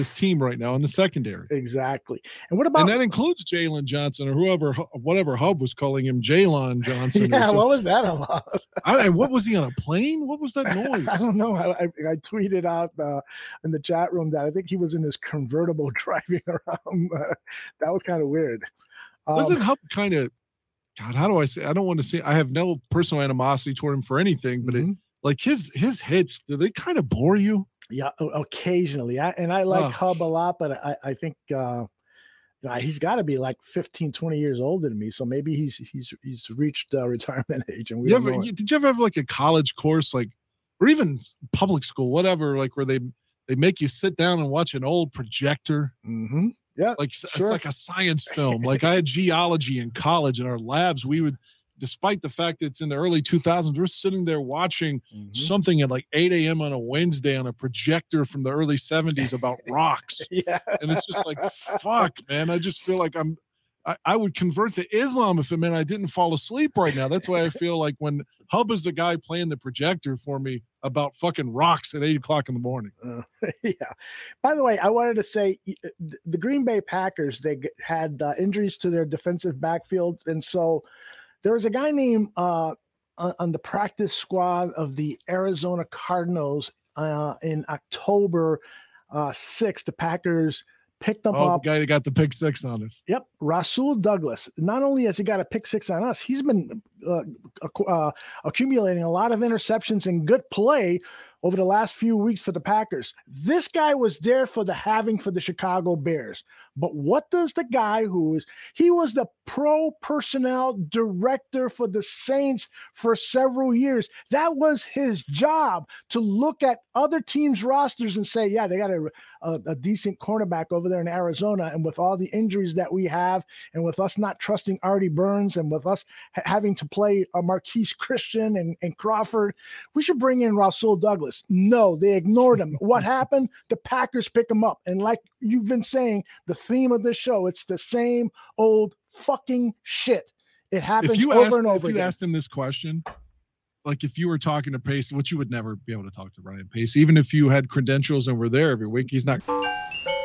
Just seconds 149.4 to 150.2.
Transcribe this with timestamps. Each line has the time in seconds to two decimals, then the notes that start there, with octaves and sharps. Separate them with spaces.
149.48 D4 B4 A5 C6 D6
149.62 F#5 G#5 G6 D7 F7
149.91 E7 F7
150.06 C5 C#5 A5 C#7 F#7 G7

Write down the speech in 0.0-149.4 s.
this team right now in the secondary. Exactly. And what about and that includes Jaylon Johnson or whoever, whatever Hub was calling him, Jalen Johnson. Yeah, what was that about? I, what was he on a plane? What was that noise? I don't know. I, I, I tweeted out uh, in the chat room that I think he was in his convertible driving around. That was kind of weird. Um, Doesn't Hub kind of, God, how do I say? I don't want to say, I have no personal animosity toward him for anything, but Mm-hmm. it, like his his hits, do they kind of bore you? Yeah, occasionally. I, and I like Oh. Hub a lot, but I, I think uh, he's got to be like 15, 20 years older than me. So maybe he's he's he's reached uh, retirement age. And we You ever, did you ever have like a college course, like, or even public school, whatever, like where they they make you sit down and watch an old projector? Mm-hmm. Yeah, like sure. it's like a science film. like I had geology in college, in our labs, we would, despite the fact that it's in the early 2000s, we're sitting there watching Mm-hmm. something at like 8 a.m. on a Wednesday on a projector from the early 70s about rocks. yeah, and it's just like fuck, man. I just feel like I'm. I, I would convert to Islam if it meant I didn't fall asleep right now. That's why I feel like when Hub is the guy playing the projector for me about fucking rocks at eight o'clock in the morning. Uh, yeah. By the way, I wanted to say uh, th- the Green Bay Packers they had uh, injuries to their defensive backfield, and so there was a guy named uh, on, the practice squad of the Arizona Cardinals uh, in October uh, 6th. The Packers picked him Oh, up. the guy that got the pick six on us. Yep, Rasul Douglas, not only has he got a pick six on us, he's been uh, uh, accumulating a lot of interceptions and good play over the last few weeks for the Packers. This guy was there for the having for the Chicago Bears. But what does the guy who is he was the pro personnel director for the Saints for several years. That was his job to look at other teams' rosters and say, yeah, they got a, a, a decent cornerback over there in Arizona. And with all the injuries that we have, and with us not trusting Artie Burns, and with us ha- having to play a Marqui Christian and, and Crawford, we should bring in Rasul Douglas. No, they ignored him. what happened? The Packers pick him up. And like you've been saying, the theme of this show, it's the same old fucking shit. It happens you over asked, and over if you again. asked him this question, like if you were talking to Pace, which you would never be able to talk to Ryan Pace, even if you had credentials and were there every week, he's not